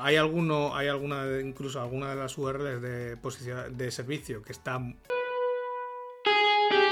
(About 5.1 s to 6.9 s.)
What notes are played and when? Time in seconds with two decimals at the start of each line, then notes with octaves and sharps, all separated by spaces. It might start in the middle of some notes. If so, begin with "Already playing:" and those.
Already playing: B4
6.26 G#4
6.71 G4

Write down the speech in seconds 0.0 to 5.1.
Hay alguno, hay alguna, incluso alguna de las URLs de, servicio que está